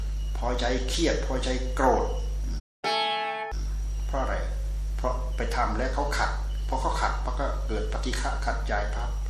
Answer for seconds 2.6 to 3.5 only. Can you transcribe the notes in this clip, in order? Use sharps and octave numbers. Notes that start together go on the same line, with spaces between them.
A3 G#5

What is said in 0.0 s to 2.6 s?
พอใจเครียด พอใจโกรธ